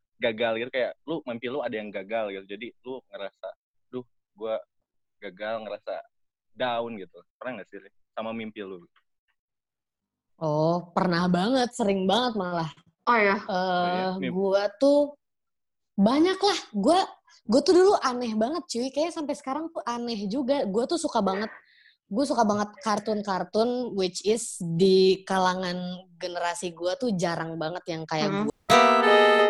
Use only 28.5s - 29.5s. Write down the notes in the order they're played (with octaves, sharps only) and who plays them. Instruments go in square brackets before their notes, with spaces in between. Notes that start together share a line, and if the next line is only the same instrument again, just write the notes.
[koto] A#3 B3 G4 [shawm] E5
[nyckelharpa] G#4 D#5 [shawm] A4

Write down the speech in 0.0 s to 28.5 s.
gagal gitu, kayak lu mimpi lu ada yang gagal gitu, jadi lu ngerasa, duh, gue gagal, ngerasa down gitu. Pernah gak sih? Sama mimpi lu? Oh, pernah banget, sering banget malah. Oh ya. eh iya. gua tuh banyak lah. Gua gua tuh dulu aneh banget cuy. Kayak sampai sekarang tuh aneh juga. Gua tuh suka banget gue suka banget kartun-kartun which is di kalangan generasi gua tuh jarang banget yang kayak Hmm.